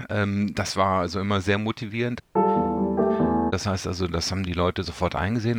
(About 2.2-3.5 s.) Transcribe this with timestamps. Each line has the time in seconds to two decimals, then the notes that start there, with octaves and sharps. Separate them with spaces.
2.35 G3 F4 A4
2.56 E2
2.77 G3
2.97 A3 G4
3.19 E2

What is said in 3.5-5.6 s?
Das heißt also, das haben die Leute sofort eingesehen.